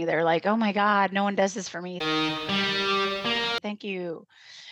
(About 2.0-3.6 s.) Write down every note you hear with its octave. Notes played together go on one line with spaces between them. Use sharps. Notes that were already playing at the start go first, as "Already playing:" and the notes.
Already playing: D#3
G3
A#3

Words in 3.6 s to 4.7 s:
Thank you."